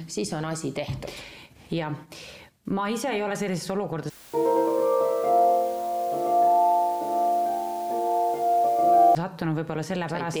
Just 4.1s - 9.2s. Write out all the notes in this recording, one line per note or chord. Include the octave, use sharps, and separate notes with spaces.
A3 E4 A#4
C5
C5
D5
D5
E5
A3 C4 F4 F5
A3 D4 F4 E5
F5
A5
A3 D4 F4
G5
A#3 F4 A5
F5
D5
F3 A#3 E4 F5
G5